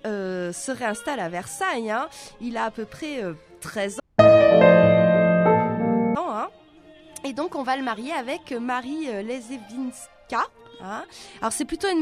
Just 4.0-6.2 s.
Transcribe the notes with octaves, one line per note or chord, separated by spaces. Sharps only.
A2 D#5
D5
F3 A3
C5
A2
F3 A3
A#2 A4
G3 A#3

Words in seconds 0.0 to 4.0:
euh, se réinstalle à Versailles, hein, il a à peu près euh, 13